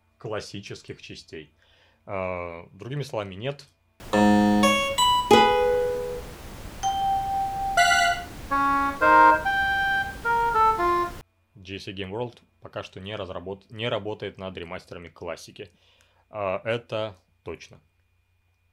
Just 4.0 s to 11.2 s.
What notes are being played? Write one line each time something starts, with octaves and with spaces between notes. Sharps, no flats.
G#2
C#5
B5
G#4 B4
G5
F5 F#6 B6
C#4 C#5
D#4 A#4 C5
G5
A#4
A4
F4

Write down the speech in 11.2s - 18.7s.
GSC Game World пока что не, разработ... не работает над ремастерами классики. Э, это точно.